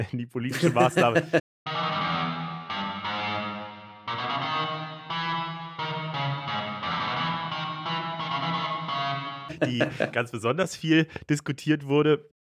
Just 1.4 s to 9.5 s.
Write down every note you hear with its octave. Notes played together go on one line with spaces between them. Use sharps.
D#3
E3
D#3
G2
E2
G2
G#2
A#2
B2
C#3
D#3
E3
D#3
C#3
G#2
E2
G2
G#2
B2
E3
D#3
E3
D#3
C#3
E3
D#3
C#3